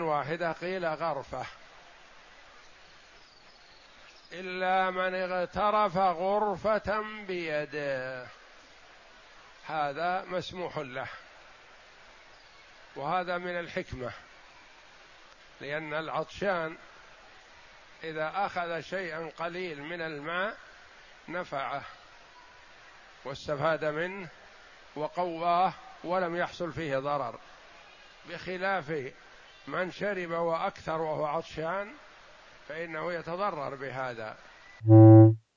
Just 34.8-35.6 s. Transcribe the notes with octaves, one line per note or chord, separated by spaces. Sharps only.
A2